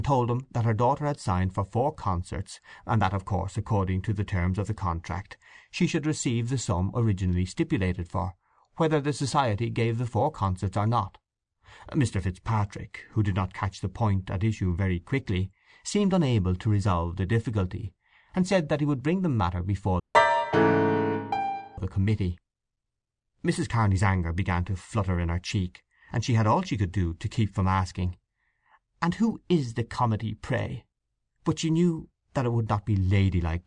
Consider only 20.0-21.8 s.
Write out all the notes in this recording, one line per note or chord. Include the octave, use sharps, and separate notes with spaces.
D5 E5 A#5 D6 G6 B6
G#2 C#3 E3 A3
G5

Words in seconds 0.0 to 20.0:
told him that her daughter had signed for four concerts, and that of course, according to the terms of the contract, she should receive the sum originally stipulated for, whether the society gave the four concerts or not. Mr. Fitzpatrick, who did not catch the point at issue very quickly, seemed unable to resolve the difficulty, and said that he would bring the matter before